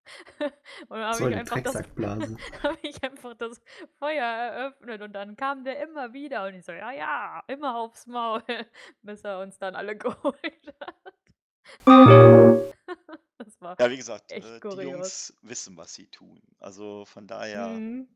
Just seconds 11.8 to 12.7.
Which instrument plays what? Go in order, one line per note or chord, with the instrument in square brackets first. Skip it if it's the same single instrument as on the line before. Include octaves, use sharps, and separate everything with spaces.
[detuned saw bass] C4 [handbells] D6 D#6
[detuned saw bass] A#2 [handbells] D#4 G4 C#5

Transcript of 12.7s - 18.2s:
Das war Ja, wie gesagt, echt äh, die. Jungs wissen, was sie tun. Also von daher Mhm.